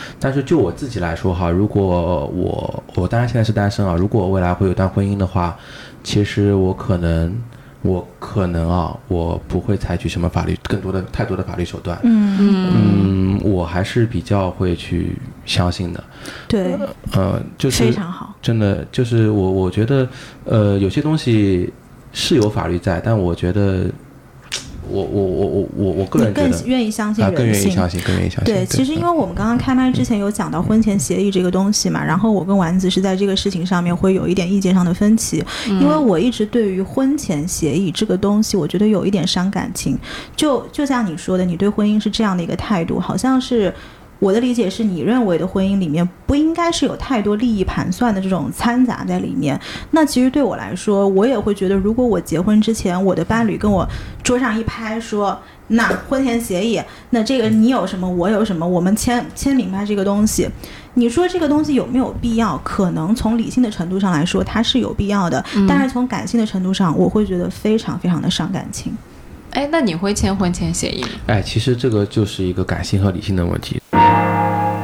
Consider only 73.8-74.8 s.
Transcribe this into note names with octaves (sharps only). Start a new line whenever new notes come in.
G#2 F3 A#3 D4 A#5
G#5
G#5
G#5